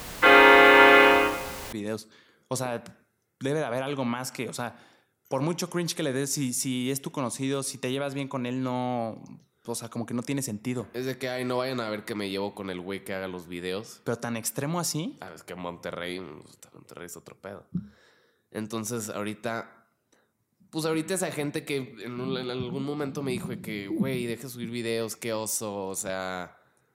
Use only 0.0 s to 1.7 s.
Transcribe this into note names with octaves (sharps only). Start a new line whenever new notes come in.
D#3 F3 A#3 C#4 G#4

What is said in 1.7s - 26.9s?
videos. O sea, debe de haber algo más que, o sea, por mucho cringe que le des, si, si es tu conocido, si te llevas bien con él, no, o sea, como que no tiene sentido. es de que, ay, no vayan a ver que me llevo con el güey que haga los videos. Pero tan extremo así. Ah, es que Monterrey, pues, Monterrey es otro pedo. Entonces, ahorita, pues ahorita esa gente que en, un- en algún momento me dijo que, güey, deje de subir videos, qué oso, o sea,